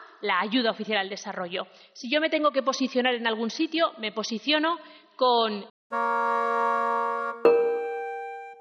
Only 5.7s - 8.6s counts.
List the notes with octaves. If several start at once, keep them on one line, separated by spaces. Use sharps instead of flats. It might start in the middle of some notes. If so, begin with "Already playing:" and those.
A#3 A#4 C#5
A#4 G5